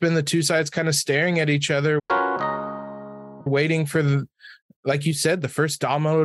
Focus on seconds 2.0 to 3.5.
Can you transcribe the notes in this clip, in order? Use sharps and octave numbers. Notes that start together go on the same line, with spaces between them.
C#4 F4 F#4 A#4 B4 C#5
C#2 D#5 A#5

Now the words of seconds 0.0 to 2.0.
been the two sides kind of staring at each other,